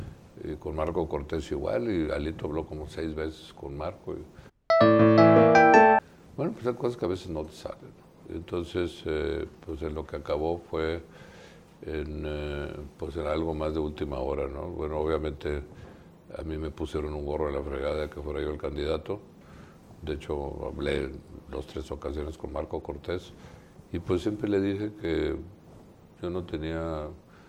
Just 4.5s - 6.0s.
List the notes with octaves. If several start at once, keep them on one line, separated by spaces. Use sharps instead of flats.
E5
A2 D5
A2
E3 E5
A#3
E4 G5
A3 A5